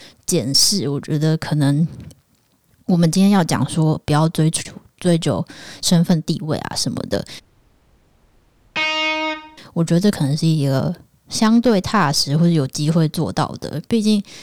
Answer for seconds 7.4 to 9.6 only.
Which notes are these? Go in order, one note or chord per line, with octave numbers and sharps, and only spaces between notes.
D#4